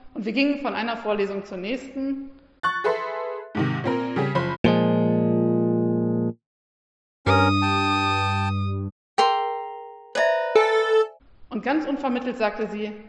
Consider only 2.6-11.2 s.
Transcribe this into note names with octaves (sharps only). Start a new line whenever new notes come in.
C#6 F#6 A6
G#4 A4 B4 E5 C6
G#2 C3 D#3
A#2 C4 A#4
C#3 G3 G4 G#4
F#1 F3 C5 B5
A#2 F3 G#3
G2 C#4 A#4 D#6
G5 A5
G#4 A#4 G5 A#5 C6
B4 C5 D5 E5 A#5
A4 G#5